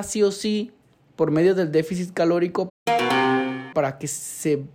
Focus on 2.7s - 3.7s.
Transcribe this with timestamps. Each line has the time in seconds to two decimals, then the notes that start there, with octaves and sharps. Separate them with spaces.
2.87 A#3
2.99 B2
3.10 C3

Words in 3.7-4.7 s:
para que se